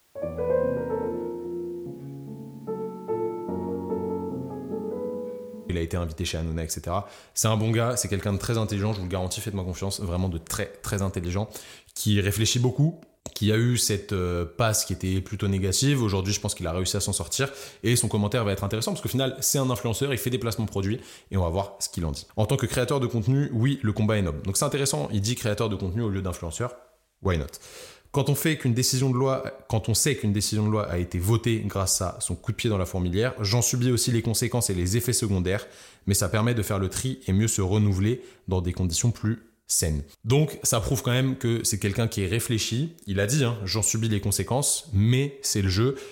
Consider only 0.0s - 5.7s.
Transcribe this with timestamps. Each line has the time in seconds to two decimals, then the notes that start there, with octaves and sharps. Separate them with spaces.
0.15 C#5
0.22 E2 D5
0.38 B4
0.50 C5
0.63 C3
0.77 A#4
0.90 A4
1.03 F3 A#4
1.45 F3
1.86 C#3
2.27 A3
2.67 F#3 A4
3.08 A#2 A4
3.48 F#2 A#4
3.68 A#4
3.89 F#2 A4
4.10 A4
4.30 C3 A4
4.50 G#4
4.71 G3 A4
4.91 B4
5.11 A3
5.53 A3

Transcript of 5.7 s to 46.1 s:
Il a été invité chez Hanouna, etc. C'est un bon gars. C'est quelqu'un de très intelligent. Je vous le garantis. Faites-moi confiance. Vraiment de très très intelligent qui réfléchit beaucoup qui a eu cette euh, passe qui était plutôt négative. Aujourd'hui, je pense qu'il a réussi à s'en sortir et son commentaire va être intéressant parce qu'au final, c'est un influenceur, il fait des placements produits et on va voir ce qu'il en dit. En tant que créateur de contenu, oui, le combat est noble. Donc c'est intéressant, il dit créateur de contenu au lieu d'influenceur. Why not? Quand on fait qu'une décision de loi, quand on sait qu'une décision de loi a été votée grâce à son coup de pied dans la fourmilière, j'en subis aussi les conséquences et les effets secondaires, mais ça permet de faire le tri et mieux se renouveler dans des conditions plus Donc ça prouve quand même que c'est quelqu'un qui est réfléchi. Il a dit, hein, j'en subis les conséquences, mais c'est le jeu